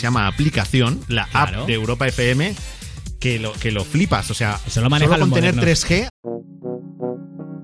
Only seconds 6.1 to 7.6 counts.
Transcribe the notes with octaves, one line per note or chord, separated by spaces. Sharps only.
A#2 D#3 F#3 C#4
B2 D#3 F#3 C#4
B2 D#3 F#3 C#4
D#3 F#3 C#4